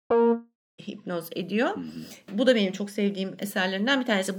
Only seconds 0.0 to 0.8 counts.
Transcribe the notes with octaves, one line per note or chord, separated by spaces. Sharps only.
A#3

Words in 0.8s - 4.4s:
hipnoz ediyor. Bu da benim çok sevdiğim eserlerinden bir tanesi.